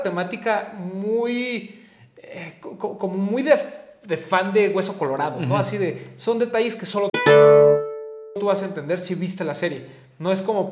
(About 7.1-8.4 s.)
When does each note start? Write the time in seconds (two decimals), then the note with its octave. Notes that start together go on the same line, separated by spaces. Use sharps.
7.14 B4
7.26 D3 A3 D4 A4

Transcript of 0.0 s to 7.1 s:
temática muy, eh, co- co- como muy de, de fan de Hueso Colorado, ¿no? Así de, son detalles que solo